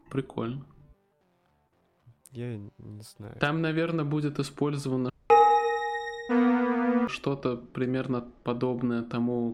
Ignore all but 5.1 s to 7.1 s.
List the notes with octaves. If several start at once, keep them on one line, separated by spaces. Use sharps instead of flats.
A#4 G#5 A#6
A#3 B3